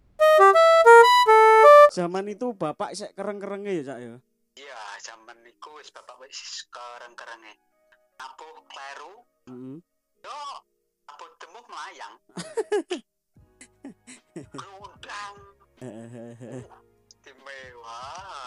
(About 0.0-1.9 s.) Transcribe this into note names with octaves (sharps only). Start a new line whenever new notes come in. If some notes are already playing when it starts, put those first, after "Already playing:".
D#5
G4
E5
A#4
B5
A4
D5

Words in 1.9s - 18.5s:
zaman itu bapak sik kereng-kerenge ya cak ya? iya zaman niku wis bapak wis kereng-kerenge. Nabuh kleru heeh yo nabuh demuk melayang. Heeh istimewa.